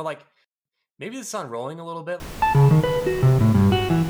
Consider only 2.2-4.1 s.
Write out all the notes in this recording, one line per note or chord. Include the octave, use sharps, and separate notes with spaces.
A5
C#3
D#3
B4
F#4
C3
A2
G2
F#4
E3